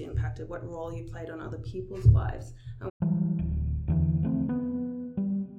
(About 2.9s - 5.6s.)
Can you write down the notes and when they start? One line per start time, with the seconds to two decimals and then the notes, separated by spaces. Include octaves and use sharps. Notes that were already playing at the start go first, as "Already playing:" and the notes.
3.02 E3 F#3 G3
3.39 D1
3.88 E2 D3 E3
4.23 F3 A3 C4
4.49 B3
5.17 G3